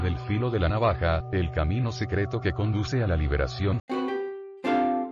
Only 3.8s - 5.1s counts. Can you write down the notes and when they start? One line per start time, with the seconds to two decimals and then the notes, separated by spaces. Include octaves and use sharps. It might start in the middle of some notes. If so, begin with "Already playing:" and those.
3.89 C4 F#4 B4
4.08 G4
4.64 C4 D4 F4 G4 A4 F5